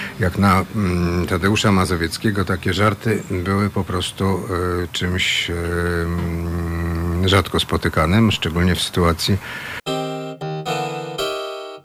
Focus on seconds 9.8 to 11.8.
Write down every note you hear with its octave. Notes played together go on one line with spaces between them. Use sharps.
D#3 C4 G4
D#2
D3 E3 A#3 B3
D#4 G4 A#4 C#5 E5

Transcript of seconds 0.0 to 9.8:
Jak na mm, Tadeusza Mazowieckiego takie żarty były po prostu e, czymś e, rzadko spotykanym, szczególnie w sytuacji,